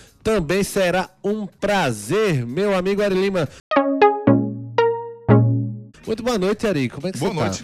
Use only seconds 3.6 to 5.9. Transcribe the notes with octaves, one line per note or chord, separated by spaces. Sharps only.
D#5
C#4 C#5
G#4 G#5
A#2 G#3 C#4
A#4 A#5
A#2 G#3 C#4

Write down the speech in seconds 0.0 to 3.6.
também será um prazer, meu amigo Ari Lima.